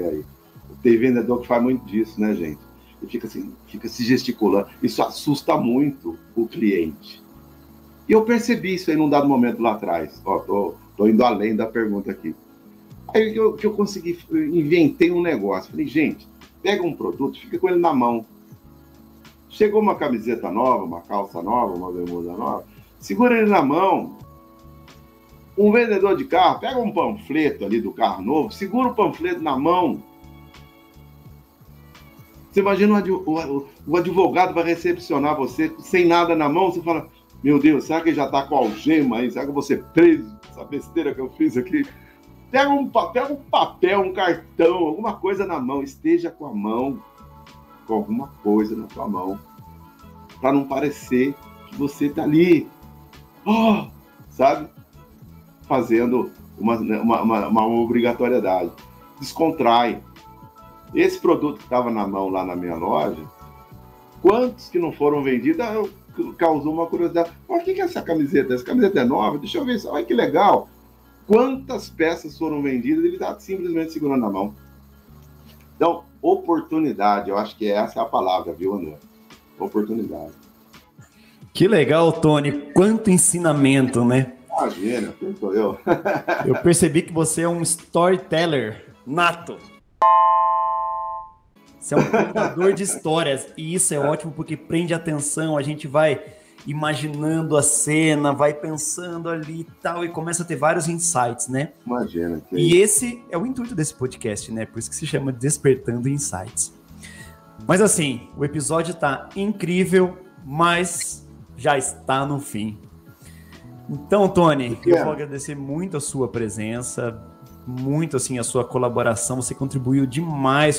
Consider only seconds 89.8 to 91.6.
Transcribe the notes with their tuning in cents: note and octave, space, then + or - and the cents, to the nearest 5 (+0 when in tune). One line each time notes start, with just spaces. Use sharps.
E5 +0 A5 +0 C6 +5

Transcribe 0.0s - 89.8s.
aí. Tem vendedor que faz muito disso, né, gente? E fica assim, fica se gesticulando. Isso assusta muito o cliente. E eu percebi isso aí num dado momento lá atrás. Ó, tô, tô indo além da pergunta aqui. Aí que eu, que eu consegui, inventei um negócio. Falei, gente, pega um produto, fica com ele na mão. Chegou uma camiseta nova, uma calça nova, uma bermuda nova, segura ele na mão. Um vendedor de carro, pega um panfleto ali do carro novo, segura o panfleto na mão. Você imagina o, advogado vai recepcionar você sem nada na mão, você fala, meu Deus, será que ele já está com algema aí? Será que eu vou ser preso? Essa besteira que eu fiz aqui. Pega um, pega um papel, um cartão, alguma coisa na mão. Esteja com a mão, com alguma coisa na sua mão. Para não parecer que você está ali. Oh, sabe? Fazendo uma, uma, uma, uma obrigatoriedade. Descontrai. Esse produto que estava na mão lá na minha loja, quantos que não foram vendidos? Ah, causou uma curiosidade. Por que, que essa camiseta? Essa camiseta é nova? Deixa eu ver isso. Olha que legal. Quantas peças foram vendidas? Ele está simplesmente segurando na mão. Então, oportunidade, eu acho que essa é a palavra, viu, André? Oportunidade. Que legal, Tony. Quanto ensinamento, né? Imagina, sou eu. eu percebi que você é um storyteller nato.